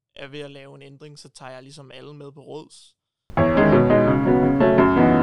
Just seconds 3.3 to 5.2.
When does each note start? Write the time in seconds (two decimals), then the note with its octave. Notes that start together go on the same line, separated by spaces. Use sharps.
3.37 E2 C#5
3.55 D#3 G#3 C#4
3.72 B2 C#5
3.90 G#3 D#4
4.07 C#3
4.25 F#3 B3
4.43 C#3
4.60 F#3 A3 C#4
4.78 F#2
4.96 E3 B3 D#4